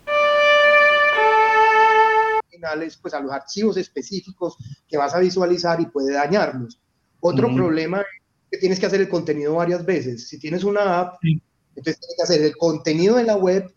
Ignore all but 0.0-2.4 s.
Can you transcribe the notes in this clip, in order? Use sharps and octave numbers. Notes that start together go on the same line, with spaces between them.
D5
A4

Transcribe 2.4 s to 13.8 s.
finales, pues a los archivos específicos que vas a visualizar y puede dañarlos. Otro problema es que tienes que hacer el contenido varias veces. Si tienes una app, entonces tienes que hacer el contenido de la web